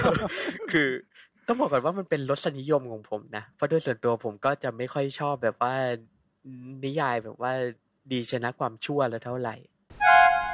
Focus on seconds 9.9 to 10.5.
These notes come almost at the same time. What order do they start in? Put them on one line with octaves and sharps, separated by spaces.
G#5 F#5 F5 C6